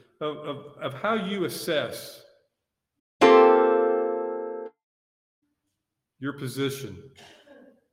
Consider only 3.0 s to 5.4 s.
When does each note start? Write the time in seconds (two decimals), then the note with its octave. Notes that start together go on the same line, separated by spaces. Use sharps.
3.21 A#3 C4 F4 G4 A4